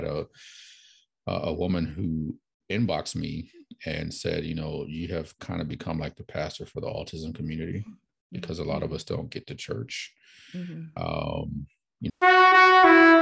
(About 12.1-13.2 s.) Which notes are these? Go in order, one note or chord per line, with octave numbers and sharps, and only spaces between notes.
F#4
F#4
E4